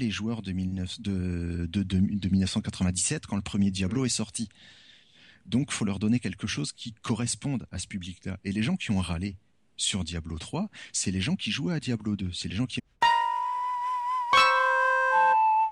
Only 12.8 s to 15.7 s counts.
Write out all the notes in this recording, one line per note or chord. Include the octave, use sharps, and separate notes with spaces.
A#5 B5
C5 C#6 E6
A5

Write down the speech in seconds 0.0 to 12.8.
les joueurs de, 19 de, de, de, de 1997 quand le premier Diablo est sorti. Donc faut leur donner quelque chose qui corresponde à ce public-là. Et les gens qui ont râlé sur Diablo 3, c'est les gens qui jouaient à Diablo 2, c'est les gens qui